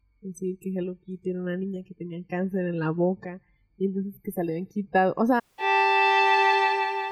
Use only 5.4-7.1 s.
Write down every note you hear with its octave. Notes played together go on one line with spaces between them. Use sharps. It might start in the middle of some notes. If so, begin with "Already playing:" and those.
G4 A5